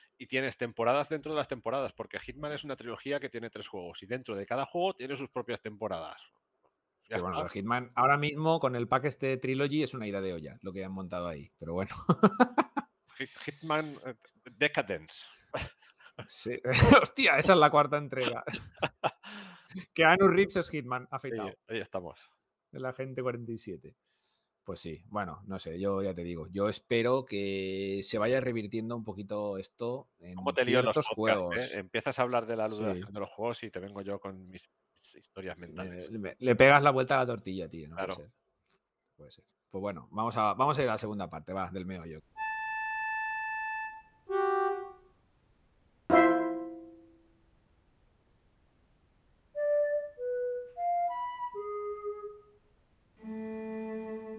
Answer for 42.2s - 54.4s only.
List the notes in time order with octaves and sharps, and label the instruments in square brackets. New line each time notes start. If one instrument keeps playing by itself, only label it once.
[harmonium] A5
F#4 G4
[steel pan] E4 F4 C5 E5 C6
[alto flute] D5
B4
F5
B5
G#4
[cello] A3